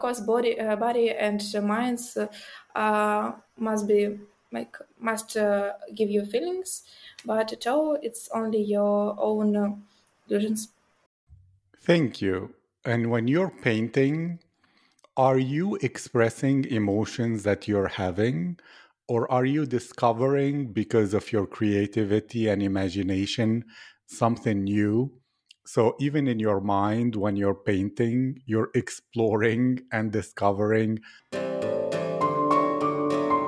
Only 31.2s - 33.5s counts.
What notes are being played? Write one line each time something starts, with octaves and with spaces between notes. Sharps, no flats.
E3 G3 C4
A2
E3 G3 C4
D3 C6
F#3 B3 E4 C#6
D3 D6
F#3 B3 E4
C6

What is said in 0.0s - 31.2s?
course, body, body and minds must be like must give you feelings but at all, it's only your own uh, illusions. Thank you. And when you're painting, are you expressing emotions that you're having? Or are you discovering, because of your creativity and imagination, something new? So, even in your mind, when you're painting, you're exploring and discovering